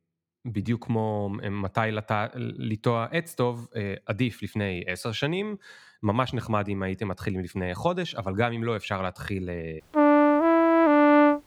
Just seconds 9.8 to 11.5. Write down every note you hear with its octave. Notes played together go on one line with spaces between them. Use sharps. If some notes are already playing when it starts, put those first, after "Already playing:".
D4
E4
D4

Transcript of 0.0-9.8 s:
בדיוק כמו אה, מתי לטוע עץ טוב, אה, עדיף לפני עשר שנים, ממש נחמד אם הייתם מתחילים לפני חודש, אבל גם אם לא אפשר להתחיל אה,